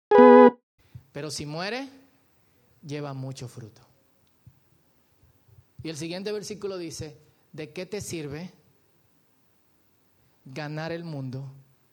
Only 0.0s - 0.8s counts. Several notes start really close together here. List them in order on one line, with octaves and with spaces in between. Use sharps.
G#4 B4 B3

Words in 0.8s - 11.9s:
Pero si muere, lleva mucho fruto. Y el siguiente versículo dice, ¿de qué te sirve ganar el mundo